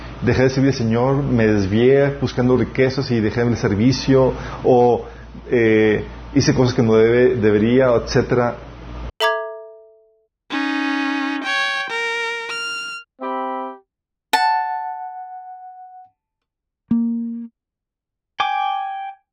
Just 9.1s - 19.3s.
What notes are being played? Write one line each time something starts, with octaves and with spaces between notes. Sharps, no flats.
A4 E5 A#5 D6 G#6
C#4 D#4
C#5 G5
A#4
F6
C4 G4 E5 B5
F#5 A5
A#3
G5 G#5 D6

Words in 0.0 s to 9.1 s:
dejé de servir al Señor, me desvié buscando riquezas y dejé el servicio, o eh, hice cosas que no debe, debería, etcétera.